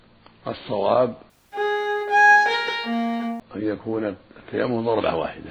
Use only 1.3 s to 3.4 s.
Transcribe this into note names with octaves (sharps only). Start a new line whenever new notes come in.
G#4
G#5
A#4
A#3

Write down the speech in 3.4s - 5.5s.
أن يكون التيمم ضربة واحدة.